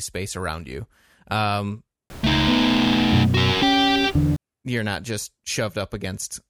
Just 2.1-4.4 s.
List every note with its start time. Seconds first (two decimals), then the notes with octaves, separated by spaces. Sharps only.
2.24 C#2 A3 D#4
2.48 B3
3.12 F#2 B2
3.34 F#4 A#4
3.62 C#4 G4 G5
4.15 E2 D3 D4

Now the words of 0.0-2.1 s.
space around you. Um,